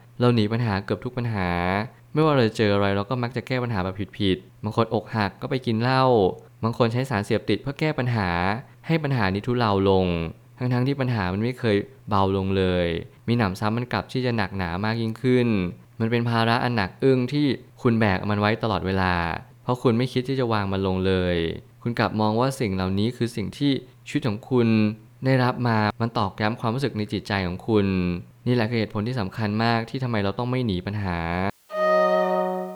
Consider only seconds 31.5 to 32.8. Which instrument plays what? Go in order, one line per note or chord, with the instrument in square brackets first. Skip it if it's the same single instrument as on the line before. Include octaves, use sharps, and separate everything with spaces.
[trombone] F#3 [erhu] D#5